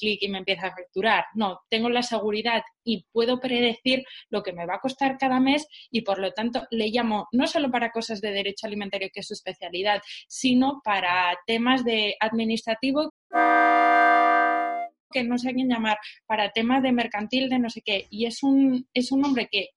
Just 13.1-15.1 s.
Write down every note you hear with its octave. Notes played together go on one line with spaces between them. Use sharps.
B3 D#4 G4 D5 F5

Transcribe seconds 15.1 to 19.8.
que no sé a quién llamar, para temas de mercantil, de no sé qué. Y es un, es un hombre que